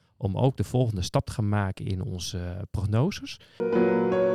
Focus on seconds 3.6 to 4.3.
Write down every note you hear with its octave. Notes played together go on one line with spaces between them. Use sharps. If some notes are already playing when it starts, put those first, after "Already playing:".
Already playing: A#2 F#3 A#4 B4
A#2 F#3 B4
C#5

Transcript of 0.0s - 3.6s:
om ook de volgende stap te gaan maken in onze eh, prognoses.